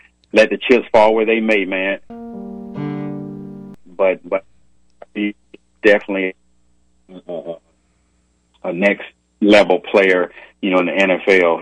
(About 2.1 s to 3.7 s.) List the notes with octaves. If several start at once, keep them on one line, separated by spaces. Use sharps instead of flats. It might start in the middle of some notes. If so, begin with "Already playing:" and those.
Already playing: A#3
G3
D3 G3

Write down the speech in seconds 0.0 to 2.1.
let the chips fall where they may, man.